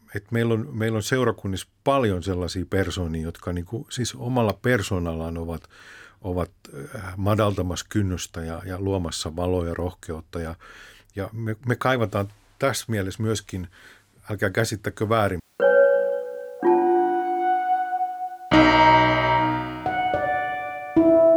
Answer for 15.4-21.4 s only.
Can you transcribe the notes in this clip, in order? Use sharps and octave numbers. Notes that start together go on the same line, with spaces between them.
B4 C#5 G#5
D4 F4 F#5 A5
B1 D#4 A#5
F#5
D5
E4